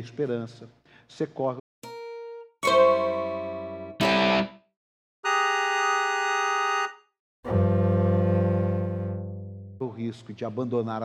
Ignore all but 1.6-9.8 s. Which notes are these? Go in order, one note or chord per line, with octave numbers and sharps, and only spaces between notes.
A#4
F#2 G3 E4 C5 C#6
G3 E4 A4 C#5 G5
G4 G#4 A#5 D#6 F#6
G2 F3